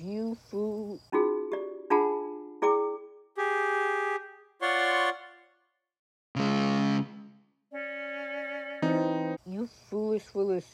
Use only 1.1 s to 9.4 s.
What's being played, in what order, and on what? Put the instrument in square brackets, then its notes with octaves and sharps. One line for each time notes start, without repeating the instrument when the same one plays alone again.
[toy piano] C#4 D#4 F4 F#4 G#4
G4 D5
D4 F4 G#4 F#5 A5 B5
E4 G#4 D5 G5 D6
[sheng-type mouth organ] G4 G#4
F4 C#5 D5 F#5 C6 C#6
[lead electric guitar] C#3 G#3
[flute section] C#4 D5
[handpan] E3 C4 [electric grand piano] D#4